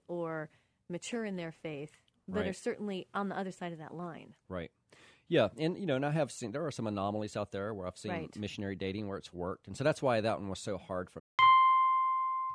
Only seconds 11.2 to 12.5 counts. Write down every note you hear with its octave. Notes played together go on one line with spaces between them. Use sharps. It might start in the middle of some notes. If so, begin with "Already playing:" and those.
C6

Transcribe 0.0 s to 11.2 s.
or mature in their faith, but are certainly on the other side of that line. Right. Yeah, and you know, and I have seen there are some anomalies out there where I've seen Right. missionary dating where it's worked, and so that's why that one was so hard for